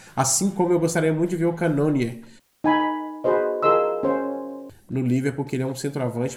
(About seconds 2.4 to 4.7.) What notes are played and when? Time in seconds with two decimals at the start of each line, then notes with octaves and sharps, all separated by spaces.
2.64 D#4 G#5 B5
2.80 B5
3.24 F#4 G#4 B4 C5 D#5
3.63 F4 G#4 A#4 D#5 C6 E6
4.03 C#4 C5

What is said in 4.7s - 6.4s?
no Liverpool, porque ele é um centroavante,